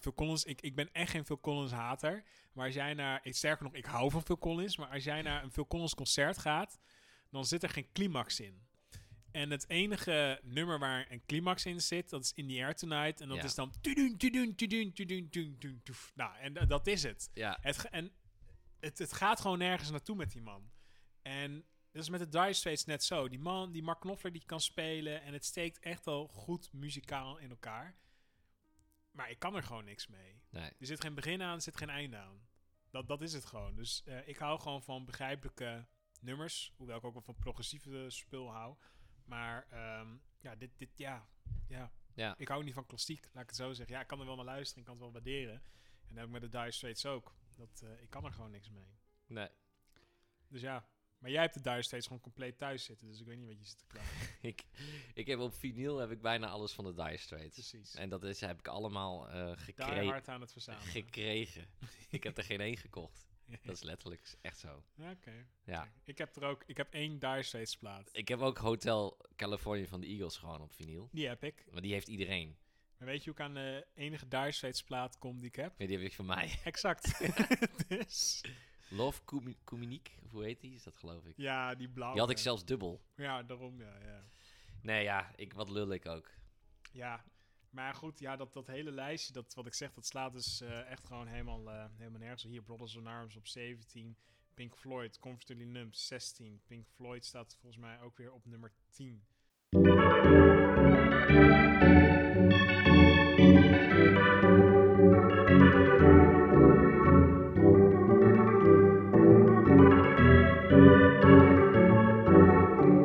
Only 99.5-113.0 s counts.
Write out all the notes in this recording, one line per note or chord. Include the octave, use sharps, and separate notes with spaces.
F#2 E3 G3
B4 D5
A4 C#5
B4 D5
E2 D3 G3 A4 C#5
G4
A4
B4
D2 C#3 F#3 A4 C#5
F#5
C#5 E5
D5 F#5
D2 D3 G3 E5 G5
E2 D3 F#3 F#5 A5
G2 F#3
A5 C#6
F#5 A5
E2 D3 F#3 A5 C#6
F#2 D3 F#3 B5 D6
G5 B5
F#5 A5
G2 E3 G3 E5 G5
B4 D5
G2 F#3 G4
G4
G2 F#3 G4
F#4 A4
A4 C#5
F#2 C#3 F#3 C#5 E5
B4 D5
G4 B4
G4 B4
E2 D3 G3 F#4 A4
D2 C#3 E3 G3
E2 C#3 F#3
G2 E3 G3 F#4
G4
F#4
A2 G3 G4
F#4 A4
F#4 A4
G4
G2 E3 G3
A2 E3 G3 F#4 A4
G4
F#4
F#2 C#3 G3 F#4 A4
G4 B4
A4 C#5
A4 C#5
E2 B2 G3 C#5 E5
F#2 C#3 G3 B4 D5
F#2 C#3 G3 A4 C#5
F#4 A4
G4
A2 F#3 A4 C#5
F#2 E3 G3 F#4 A4
D3 F#3 G4